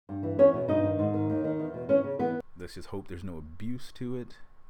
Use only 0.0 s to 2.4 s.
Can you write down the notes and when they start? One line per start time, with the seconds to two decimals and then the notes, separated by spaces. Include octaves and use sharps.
0.09 G2
0.23 E3
0.39 E2 C#4 C#5
0.54 B2
0.68 G2 D#4 D#5
0.84 D#3
0.99 G#2
1.14 D#3
1.30 D#2
1.44 D#3
1.59 E2
1.74 B2
1.89 E3 C#4 C#5
2.04 C#3
2.19 E3 B3 B4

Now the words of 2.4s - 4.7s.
let's just hope there's no abuse to it.